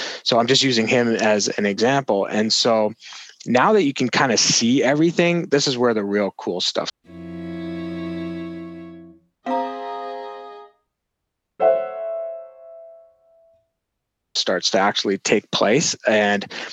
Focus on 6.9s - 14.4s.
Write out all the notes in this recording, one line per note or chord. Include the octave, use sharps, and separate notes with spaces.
F2 E4 C#5
C4 G#4 D#5 F5 A#5
A4 C5 C#5 E5 F#5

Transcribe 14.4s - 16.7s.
starts to actually take place. And